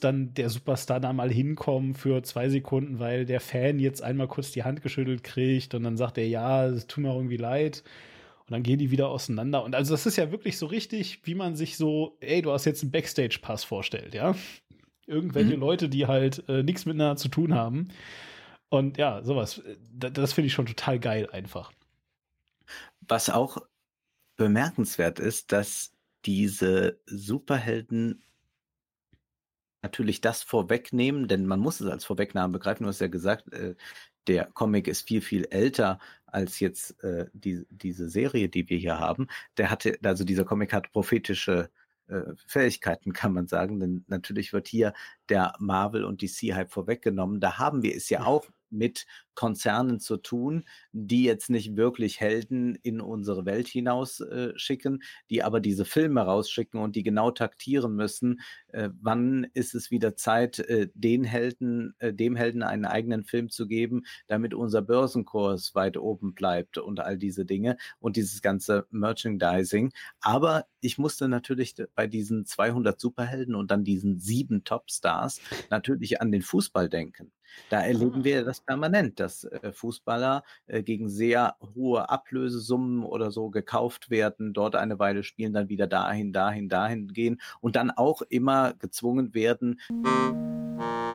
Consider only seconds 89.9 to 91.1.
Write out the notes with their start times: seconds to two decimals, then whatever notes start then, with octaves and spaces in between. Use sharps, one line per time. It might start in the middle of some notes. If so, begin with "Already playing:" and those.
Already playing: A#3
90.05 C3 D#3
90.78 A#2 F3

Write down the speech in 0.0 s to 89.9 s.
dann der Superstar da mal hinkommen für zwei Sekunden, weil der Fan jetzt einmal kurz die Hand geschüttelt kriegt und dann sagt er, ja, es tut mir irgendwie leid. Und dann gehen die wieder auseinander. Und also das ist ja wirklich so richtig, wie man sich so, ey, du hast jetzt einen Backstage-Pass vorstellt, ja. Irgendwelche mhm. Leute, die halt äh, nichts miteinander zu tun haben. Und ja, sowas, das, das finde ich schon total geil einfach. Was auch bemerkenswert ist, dass diese Superhelden natürlich das vorwegnehmen, denn man muss es als Vorwegnahme begreifen. Du hast ja gesagt, äh, der Comic ist viel, viel älter als jetzt äh, die, diese Serie, die wir hier haben. Der hatte, also dieser Comic hat prophetische äh, Fähigkeiten, kann man sagen. Denn natürlich wird hier der Marvel und DC-Hype vorweggenommen. Da haben wir es ja auch mit Konzernen zu tun, die jetzt nicht wirklich Helden in unsere Welt hinaus äh, schicken, die aber diese Filme rausschicken und die genau taktieren müssen, äh, wann ist es wieder Zeit, äh, den Helden, äh, dem Helden einen eigenen Film zu geben, damit unser Börsenkurs weit oben bleibt und all diese Dinge und dieses ganze Merchandising. Aber ich musste natürlich bei diesen 200 Superhelden und dann diesen sieben Topstars natürlich an den Fußball denken. Da erleben ah. wir das permanent, dass äh, Fußballer äh, gegen sehr hohe Ablösesummen oder so gekauft werden, dort eine Weile spielen, dann wieder dahin, dahin, dahin gehen und dann auch immer gezwungen werden,